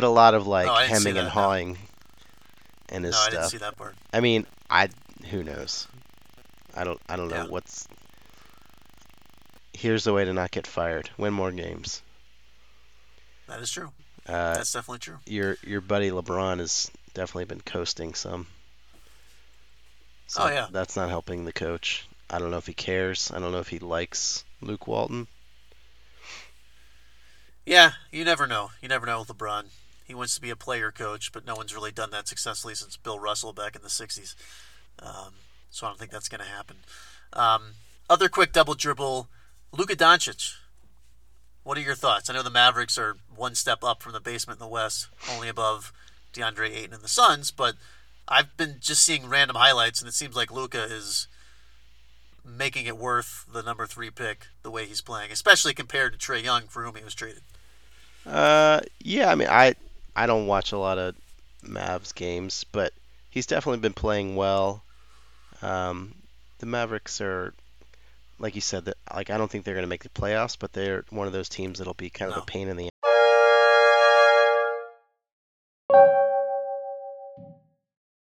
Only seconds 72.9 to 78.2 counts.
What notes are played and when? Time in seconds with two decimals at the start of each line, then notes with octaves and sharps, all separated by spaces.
73.03 A#4 D5 F5 G#5
75.90 C#5 G5